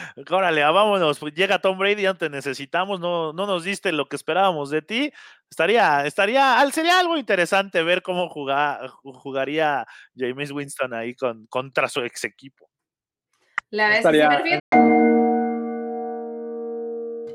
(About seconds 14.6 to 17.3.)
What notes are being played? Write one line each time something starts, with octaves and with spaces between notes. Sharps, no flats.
A#3 D#4 F#5 C7